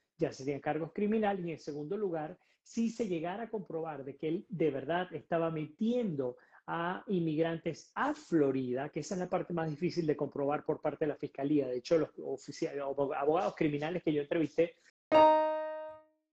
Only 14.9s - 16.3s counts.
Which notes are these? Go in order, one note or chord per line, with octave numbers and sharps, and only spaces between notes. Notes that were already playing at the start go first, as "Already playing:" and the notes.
D#4 A#5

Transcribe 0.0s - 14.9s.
ya serían cargos criminales. Y en segundo lugar, si se llegara a comprobar de que él de verdad estaba metiendo a inmigrantes a Florida, que esa es la parte más difícil de comprobar por parte de la fiscalía. De hecho, los abogados criminales que yo entrevisté